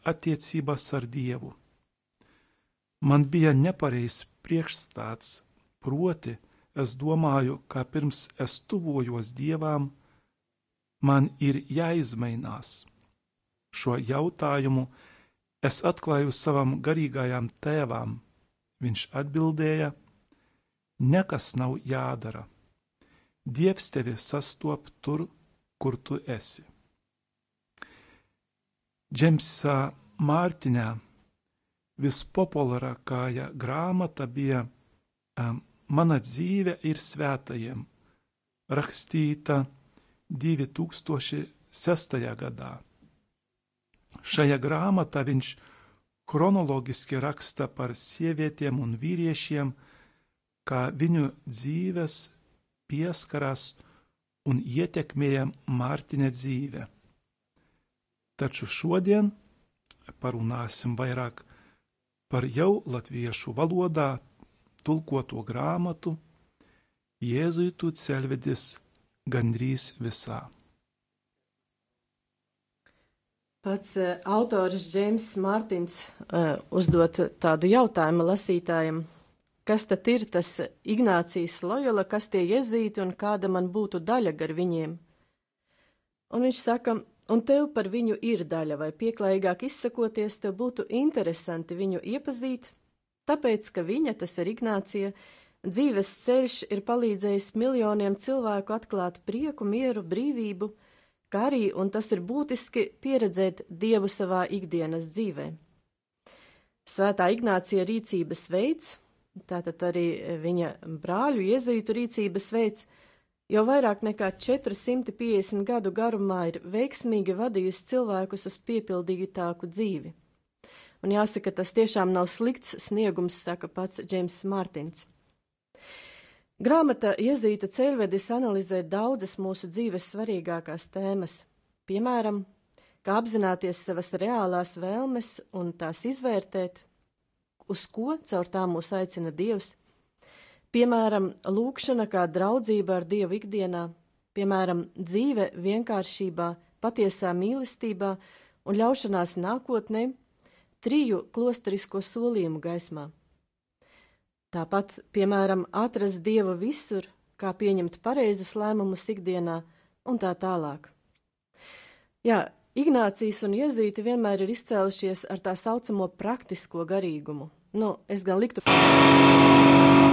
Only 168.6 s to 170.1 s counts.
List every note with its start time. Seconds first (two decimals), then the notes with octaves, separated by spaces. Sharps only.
168.67 C#3 E3 F#3